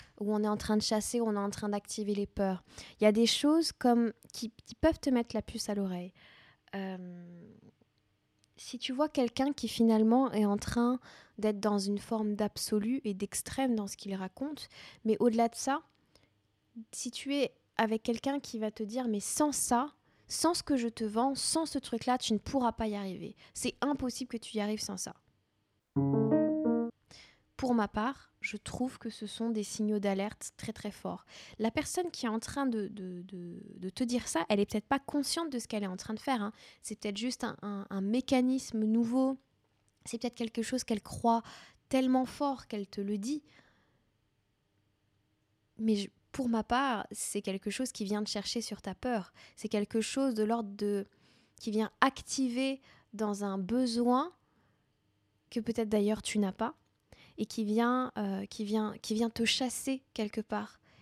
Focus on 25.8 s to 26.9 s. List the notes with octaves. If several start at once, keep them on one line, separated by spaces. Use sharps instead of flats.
C#3
A3
D#4
D#4
A#3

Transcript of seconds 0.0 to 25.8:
où on est en train de chasser, où on est en train d'activer les peurs. Il y a des choses comme qui, peuvent te mettre la puce à l'oreille. Euh, si tu vois quelqu'un qui finalement est en train d'être dans une forme d'absolu et d'extrême dans ce qu'il raconte, mais au-delà de ça, si tu es avec quelqu'un qui va te dire mais sans ça, sans ce que je te vends, sans ce truc-là, tu ne pourras pas y arriver. C'est impossible que tu y arrives sans ça.